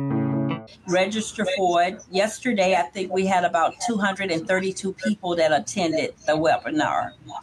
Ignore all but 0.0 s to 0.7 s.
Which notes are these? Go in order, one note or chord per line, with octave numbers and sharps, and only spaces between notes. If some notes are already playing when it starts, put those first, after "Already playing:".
Already playing: C#3
A2
A2
E3